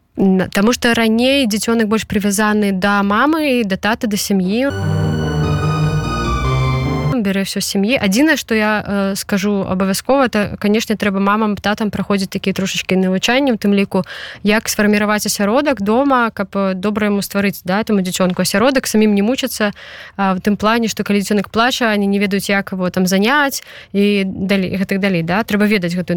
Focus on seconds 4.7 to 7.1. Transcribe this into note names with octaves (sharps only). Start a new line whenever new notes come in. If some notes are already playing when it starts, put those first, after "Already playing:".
Already playing: G2 G3 F#6
D#3
D#2
D3
G2 D#6
F#6
D#3 D#6
A#1 F#6
A#2 D#6
C2 D6
C3 C6
D#2
D3